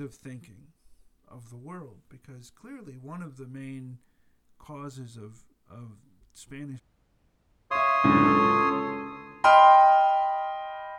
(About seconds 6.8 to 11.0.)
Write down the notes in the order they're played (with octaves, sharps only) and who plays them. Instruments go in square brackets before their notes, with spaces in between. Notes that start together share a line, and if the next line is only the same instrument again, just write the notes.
[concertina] C#5 C6 D#6 [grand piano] E5 F5
[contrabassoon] C#2 [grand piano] F#2 A2 D3
[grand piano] A4
D#5 G5 B5 C6 F6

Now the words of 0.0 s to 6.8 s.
of thinking of the world because clearly one of the main causes of, of Spanish